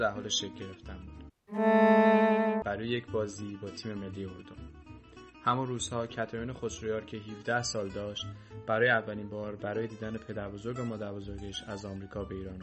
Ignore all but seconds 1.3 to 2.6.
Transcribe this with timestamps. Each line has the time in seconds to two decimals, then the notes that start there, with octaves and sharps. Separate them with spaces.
1.52 G#3 A3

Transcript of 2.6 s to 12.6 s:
برای یک بازی با تیم ملی اردن. همون روزها کاترین خسرویار که 17 سال داشت برای اولین بار برای دیدن پدر بزرگ و مادر بزرگش از آمریکا به ایران